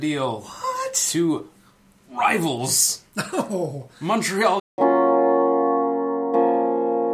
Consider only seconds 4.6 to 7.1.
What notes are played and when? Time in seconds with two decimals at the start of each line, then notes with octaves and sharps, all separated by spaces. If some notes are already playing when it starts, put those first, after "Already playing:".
4.78 F#3 A#3 C#4 F4
6.34 F3 A#3 C#4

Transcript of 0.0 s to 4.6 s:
deal What? to rivals Oh, Montreal